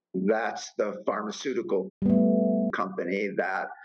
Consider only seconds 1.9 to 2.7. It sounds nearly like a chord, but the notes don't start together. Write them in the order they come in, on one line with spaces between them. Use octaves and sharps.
G3 B3 A3